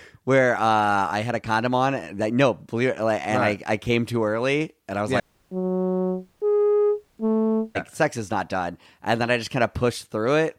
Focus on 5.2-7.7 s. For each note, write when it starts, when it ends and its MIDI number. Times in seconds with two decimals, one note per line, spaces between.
5.52 6.16 54
6.43 6.91 68
7.22 7.60 57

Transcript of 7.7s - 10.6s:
like, "Sex is not done," and then I just kind of pushed through it.